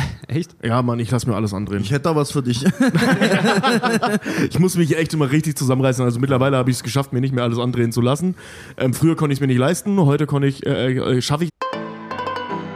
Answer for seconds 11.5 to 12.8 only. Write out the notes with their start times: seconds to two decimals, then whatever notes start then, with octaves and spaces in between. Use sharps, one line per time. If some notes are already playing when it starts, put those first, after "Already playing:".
11.62 C5
11.73 A2 E3 A3 D5
12.11 G1 C5
12.19 B4
12.27 C5
12.36 B4
12.49 G2 E3 G3 B3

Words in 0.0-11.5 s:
echt. Ja, Mann, ich lass mir alles andrehen. Ich hätte da was für dich. Ich muss mich echt immer richtig zusammenreißen. Also mittlerweile habe ich es geschafft, mir nicht mehr alles andrehen zu lassen. Ähm, früher konnte ich es mir nicht leisten, heute konnte ich, äh, äh, schaffe ich